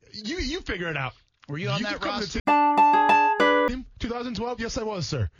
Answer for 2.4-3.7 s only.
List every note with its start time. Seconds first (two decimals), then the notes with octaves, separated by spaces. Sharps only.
2.47 D4 A5
2.77 A5
2.93 G#4
3.09 A5
3.40 D4 B4